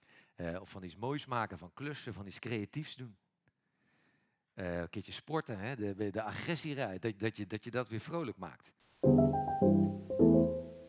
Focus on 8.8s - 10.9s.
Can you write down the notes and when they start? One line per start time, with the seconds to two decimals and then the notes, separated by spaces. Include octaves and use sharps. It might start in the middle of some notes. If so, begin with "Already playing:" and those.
9.03 E2 D3 G3 C5
9.18 E5
9.33 G5
9.48 G5
9.61 G2 E3 G3 C5
10.10 C5
10.19 E2 E3 A3 A4
10.34 C5